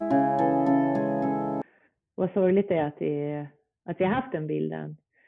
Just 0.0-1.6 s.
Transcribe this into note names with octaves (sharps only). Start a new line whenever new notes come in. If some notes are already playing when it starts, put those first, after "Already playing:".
Already playing: G#3 E4
C#3 G#4
E3 A4
C#3 A4
G#3 G#4
C#3 A4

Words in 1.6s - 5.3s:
Vad sorgligt det är att, det, att vi har haft den bilden.